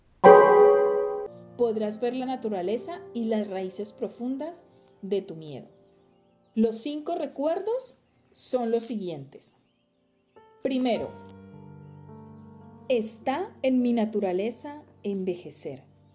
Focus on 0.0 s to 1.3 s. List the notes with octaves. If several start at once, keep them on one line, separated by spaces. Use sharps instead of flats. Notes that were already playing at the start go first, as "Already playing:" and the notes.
G#4 B4 C#5 G5 B5 C6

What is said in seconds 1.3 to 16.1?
podrás ver la naturaleza y las raíces profundas de tu miedo. Los cinco recuerdos son los siguientes. Primero, está en mi naturaleza envejecer.